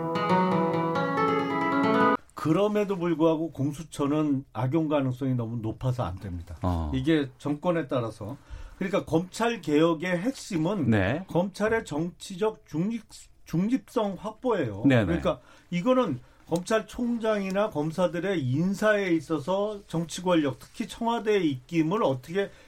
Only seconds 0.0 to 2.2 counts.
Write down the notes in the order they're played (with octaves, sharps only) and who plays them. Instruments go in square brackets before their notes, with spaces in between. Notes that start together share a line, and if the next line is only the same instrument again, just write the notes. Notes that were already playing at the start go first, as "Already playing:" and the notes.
Already playing: [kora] E3 B3
G#3
F#3
E3
E3
C#4
A4
G#4
G#4
E4
E4
C#4
A3
B3
G#3